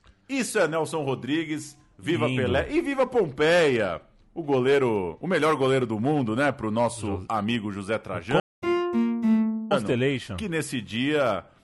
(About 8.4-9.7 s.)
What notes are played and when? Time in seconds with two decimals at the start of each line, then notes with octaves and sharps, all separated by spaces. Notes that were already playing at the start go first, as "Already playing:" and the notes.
8.63 F4
8.93 A#3
9.23 A3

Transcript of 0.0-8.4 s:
Isso é Nelson Rodrigues, viva Lindo. Pelé e viva Pompeia! O goleiro, o melhor goleiro do mundo, né, pro nosso amigo José Trajano.